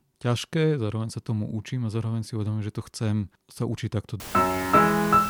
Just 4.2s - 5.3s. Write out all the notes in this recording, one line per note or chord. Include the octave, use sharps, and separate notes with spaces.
F#2 E6
E3 G#3 E6
E6